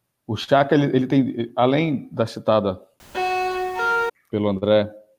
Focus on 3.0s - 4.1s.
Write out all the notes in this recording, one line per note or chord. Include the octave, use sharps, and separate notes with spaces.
F#4
A#4